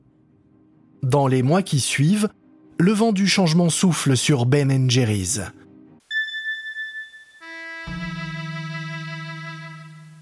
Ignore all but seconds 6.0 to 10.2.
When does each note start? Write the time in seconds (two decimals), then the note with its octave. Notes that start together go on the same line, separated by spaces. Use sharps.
6.11 A6
7.42 E4
7.87 D#3 F3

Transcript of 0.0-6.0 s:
Dans les mois qui suivent, le vent du changement souffle sur Ben Jerry's.